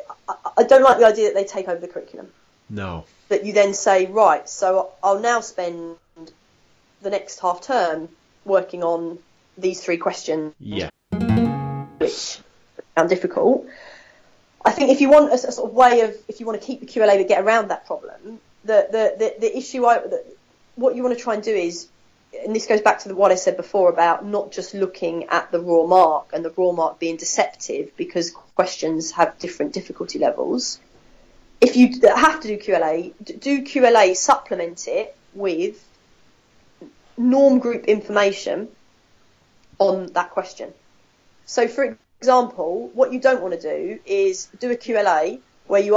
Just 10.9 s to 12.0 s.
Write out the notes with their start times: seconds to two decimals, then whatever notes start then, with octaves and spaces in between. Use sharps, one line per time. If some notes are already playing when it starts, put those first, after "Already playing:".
11.12 G#3
11.21 A#3
11.29 A2
11.37 A#3
11.45 C#3